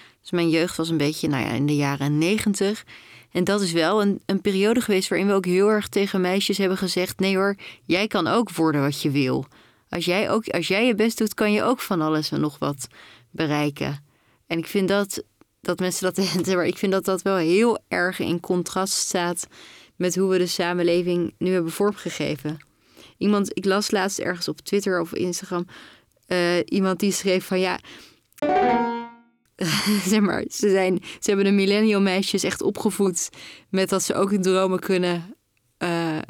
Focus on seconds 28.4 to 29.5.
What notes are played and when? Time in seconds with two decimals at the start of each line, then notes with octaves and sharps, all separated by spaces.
28.42 D4
28.49 F#4
28.55 G4
28.62 B3
28.69 A#3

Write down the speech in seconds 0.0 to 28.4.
Dus mijn jeugd was een beetje, nou ja, in de jaren 90. En dat is wel een, een periode geweest waarin we ook heel erg tegen meisjes hebben gezegd: nee hoor, jij kan ook worden wat je wil. Als jij, ook, als jij je best doet, kan je ook van alles en nog wat bereiken. En ik vind dat, dat mensen dat, ik vind dat dat wel heel erg in contrast staat met hoe we de samenleving nu hebben vormgegeven. Iemand, ik las laatst ergens op Twitter of Instagram, eh, iemand die schreef van ja,